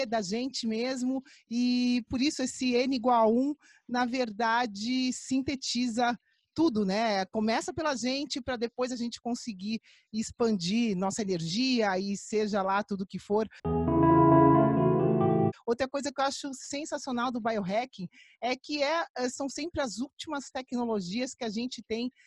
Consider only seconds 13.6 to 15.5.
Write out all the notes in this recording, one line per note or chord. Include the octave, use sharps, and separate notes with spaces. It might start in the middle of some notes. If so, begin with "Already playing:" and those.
E2 G#4
C#3 E4
E4
C#3 F4
C#3 E4
A3 F4
E3 F#4
A3 G4
A2 G4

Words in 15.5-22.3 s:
Outra coisa que eu acho sensacional do biohacking é que é, é são sempre as últimas tecnologias que a gente tem